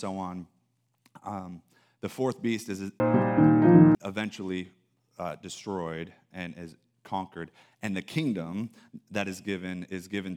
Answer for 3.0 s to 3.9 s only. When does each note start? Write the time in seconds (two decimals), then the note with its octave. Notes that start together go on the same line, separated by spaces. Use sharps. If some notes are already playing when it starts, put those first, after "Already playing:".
Already playing: A#2 D#4 C5
3.14 G3
3.37 A#2 D#3
3.62 F3 D#4
3.74 D#3